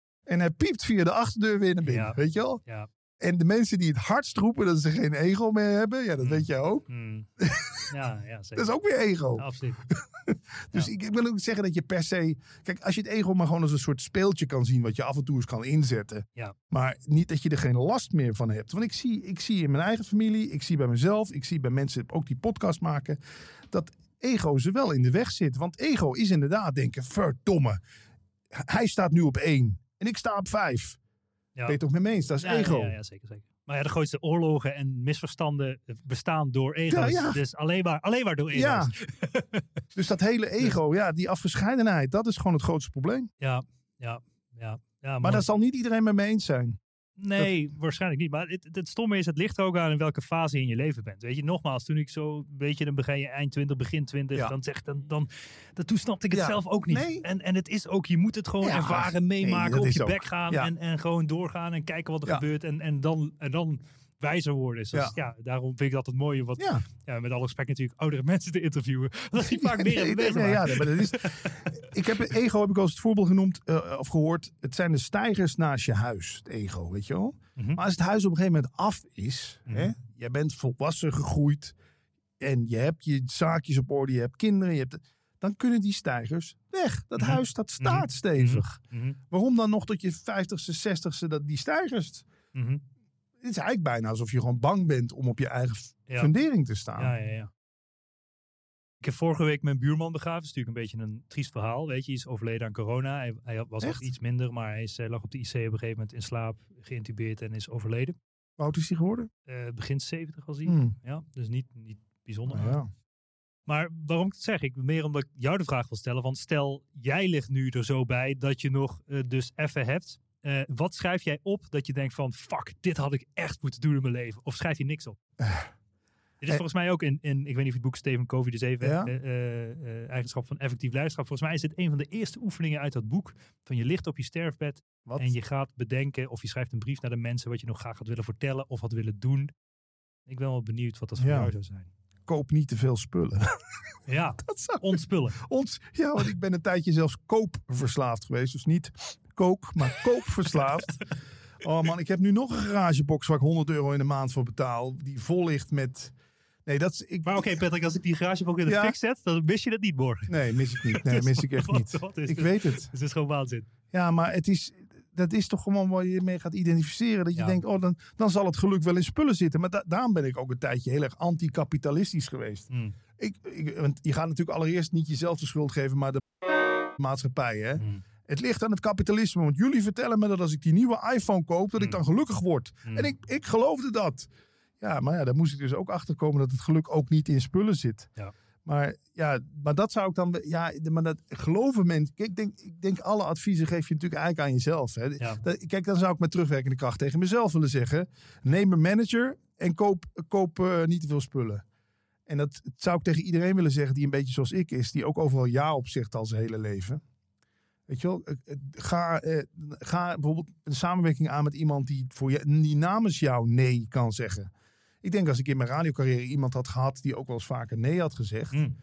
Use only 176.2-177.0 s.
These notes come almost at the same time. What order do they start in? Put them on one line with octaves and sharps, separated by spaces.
F#3 D#4 B2 A#3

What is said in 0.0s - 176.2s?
En hij piept via de achterdeur weer naar binnen. Ja. Weet je wel? Ja. En de mensen die het hardst roepen dat ze geen ego meer hebben. Ja, dat Mm. weet jij ook. Hmm. ja, ja, zeker. Dat is ook weer ego. Ja, absoluut. Dus ik, ik wil ook zeggen dat je per se. Kijk, als je het ego maar gewoon als een soort speeltje kan zien. wat je af en toe eens kan inzetten. Ja. Maar niet dat je er geen last meer van hebt. Want ik zie, ik zie in mijn eigen familie. Ik zie bij mezelf. Ik zie bij mensen ook die podcast maken. dat ego ze wel in de weg zit. Want ego is inderdaad denken: verdomme. Hij staat nu op één. En ik sta op vijf. Ja. Ben je het ook met me eens? Dat is Ja, ego. Ja, ja, zeker, zeker. Maar ja, de grootste oorlogen en misverstanden bestaan door ego's. Ja. Dus alleen maar, alleen maar door ego's. Dus dat hele ego, ja, die afgescheidenheid, dat is gewoon het grootste probleem. ja, ja, ja. ja Maar man. daar zal niet iedereen met me eens zijn. Nee, waarschijnlijk niet. Maar het, het stomme is, het ligt er ook aan in welke fase je in je leven bent. Weet je, nogmaals, toen ik zo, weet je, dan begin je eind 20, begin 20, Ja. dan zegt dan, dan, dan, toen snapte ik het Ja. zelf ook niet. Nee. En, en het is ook, je moet het gewoon Ja, ervaren, meemaken, dat op is je ook. bek gaan en, en gewoon doorgaan en kijken wat er gebeurt en, en, dan, en dan wijzer worden. Dus dat Ja. is- ja, daarom vind ik dat het mooie, wat, Ja, ja, met alle respect natuurlijk, oudere mensen te interviewen. Dat die vaak meer nee, nee, nee, ja, maar dat is, ik heb het ego heb ik als het voorbeeld genoemd eh, of gehoord. Het zijn de stijgers naast je huis, het ego, weet je wel. Mhm. Maar als het huis op een gegeven moment af is, Mhm. hè, jij bent volwassen gegroeid en je hebt je zaakjes op orde, je hebt kinderen, je hebt, dan kunnen die stijgers weg. Dat Mhm. huis dat staat stevig. Mhm, Waarom dan nog tot je vijftigste, zestigste dat die stijgers? Het is eigenlijk bijna alsof je gewoon bang bent om op je eigen Ja. fundering te staan. Ja, ja, ja. Ik heb vorige week mijn buurman begraven. Dat is natuurlijk een beetje een triest verhaal. Weet je, hij is overleden aan corona. Hij, hij was Echt? iets minder, maar hij is, eh, lag op de IC op een gegeven moment in slaap, geïntubeerd en is overleden. Hoe oud is die geworden? Eh, begin 70 als hij. Hmm. Ja, dus niet, niet bijzonder. Nou ja. Maar waarom ik het zeg? Ik meer omdat ik jou de vraag wil stellen. Want stel, jij ligt nu er zo bij dat je nog eh, dus even hebt. Wat schrijf jij op dat je denkt van fuck, dit had ik echt moeten doen in mijn leven? Of schrijf je niks op? Dit is Eh. volgens mij ook in, in, ik weet niet of het boek Stephen Covey dus even, Ja. eh, eh, eigenschap van effectief leiderschap. Volgens mij is dit een van de eerste oefeningen uit dat boek. Van je ligt op je sterfbed Wat? en je gaat bedenken of je schrijft een brief naar de mensen wat je nog graag had willen vertellen of had willen doen. Ik ben wel benieuwd wat dat voor Ja. jou zou zijn. Koop niet te veel spullen. Ja, dat zou ontspullen. ons. Ja, want ik ben een tijdje zelfs koopverslaafd geweest. Dus niet kook, maar koopverslaafd. Oh man, ik heb nu nog een garagebox waar ik 100 euro in de maand voor betaal. Die vol ligt met. Nee, dat is. Ik, Maar oké, Patrick, als ik die garagebox in de Ja. fik zet, dan mis je dat niet morgen. Nee, mis ik niet. Nee, mis ik echt niet. wat Ik dit? weet het. Dus het is gewoon waanzin. Ja, maar het is. Dat is toch gewoon waar je mee gaat identificeren. Dat je Ja. denkt, oh, dan, dan zal het geluk wel in spullen zitten. Maar da- daarom ben ik ook een tijdje heel erg anticapitalistisch geweest. Mm, Ik, ik, want je gaat natuurlijk allereerst niet jezelf de schuld geven, maar de